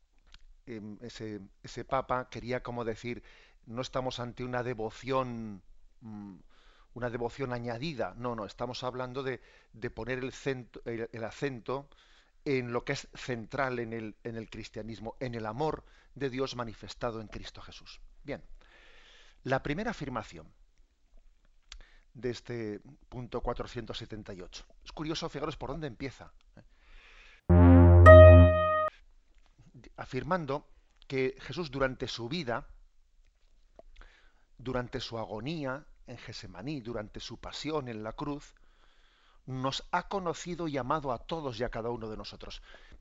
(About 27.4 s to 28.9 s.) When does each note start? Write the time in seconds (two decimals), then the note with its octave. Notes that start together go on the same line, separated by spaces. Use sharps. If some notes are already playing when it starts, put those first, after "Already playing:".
27.50 F2
28.06 D#5